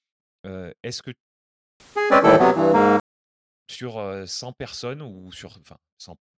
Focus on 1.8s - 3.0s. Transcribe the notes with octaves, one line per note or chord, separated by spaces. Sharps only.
G#4
G#3 C4 C#4 B4 D5
D#2 A2 E3 G3 E4 A4
C3 F#3 B3
G2 E3
G#2 A#3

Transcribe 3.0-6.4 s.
sur 100 personnes ou sur, enfin, 100